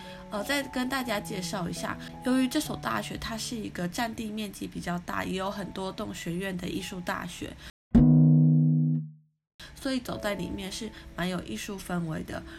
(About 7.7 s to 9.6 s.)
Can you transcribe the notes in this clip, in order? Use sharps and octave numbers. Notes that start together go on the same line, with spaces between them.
D#3 B3